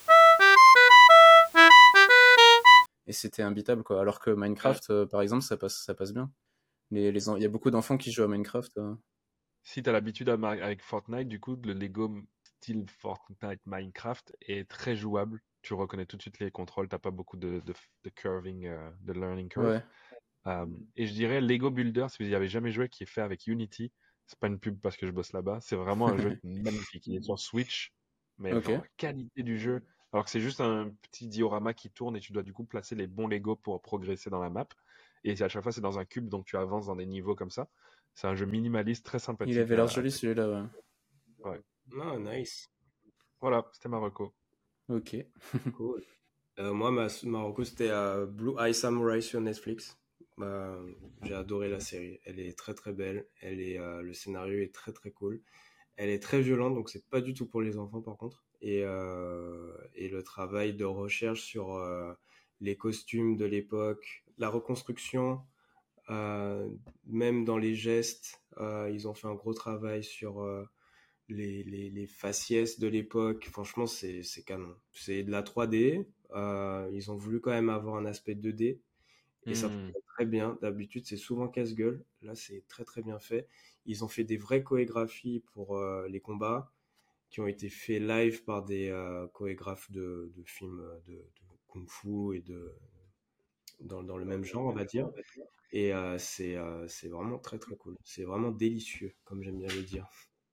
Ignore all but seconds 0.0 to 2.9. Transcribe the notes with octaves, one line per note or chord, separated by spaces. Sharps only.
E5
G4
C6
B4
B5
E5
E4
B5
G4
B4
A#4
B5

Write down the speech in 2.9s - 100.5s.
Et c'était imbitable, quoi. Alors que Minecraft, euh, par exemple, ça passe, ça passe bien. Les, les, il y a beaucoup d'enfants qui jouent à Minecraft. Si tu as l'habitude avec Fortnite, du coup, le Lego style Fortnite Minecraft est très jouable. Tu reconnais tout de suite les contrôles, t'as pas beaucoup de, de, curving, euh, de learning curve. et je dirais Lego Builder, si vous n'y avez jamais joué, qui est fait avec Unity, c'est pas une pub parce que je bosse là-bas. C'est vraiment un jeu magnifique. Il est sur Switch, mais la qualité du jeu. Alors que c'est juste un petit diorama qui tourne et tu dois du coup placer les bons Lego pour progresser dans la map. Et à chaque fois, c'est dans un cube, donc tu avances dans des niveaux comme ça. C'est un jeu minimaliste, très sympathique. Il avait l'air joli celui-là, ouais. Ouais. Ah, nice. Voilà, c'était Marocco. Ok. Euh, moi, ma, Marocco, c'était euh, Blue Eye Samurai sur Netflix. Bah, j'ai adoré la série. Elle est très très belle. Elle est, euh, le scénario est très très cool. Elle est très violente, donc c'est pas du tout pour les enfants par contre. Et, euh, et le travail de recherche sur les costumes de l'époque, la reconstruction, même dans les gestes, ils ont fait un gros travail sur les, les, les, faciès de l'époque. Franchement, c'est canon. C'est de la 3D. ils ont voulu quand même avoir un aspect 2D et ça mmh. très bien. D'habitude, c'est souvent casse-gueule. Là, c'est très très bien fait. Ils ont fait des vraies chorégraphies pour euh, les combats qui ont été faits live par des euh, chorégraphes de, de films de, de, kung-fu et de dans, dans, le même genre, on va dire. Et euh, c'est c'est vraiment très très cool. C'est vraiment délicieux, comme j'aime bien le dire.